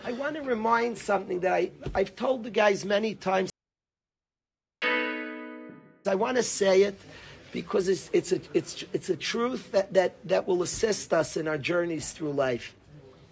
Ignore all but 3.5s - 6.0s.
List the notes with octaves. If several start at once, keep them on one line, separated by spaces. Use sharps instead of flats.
B3 D#4 A4 B4 C#5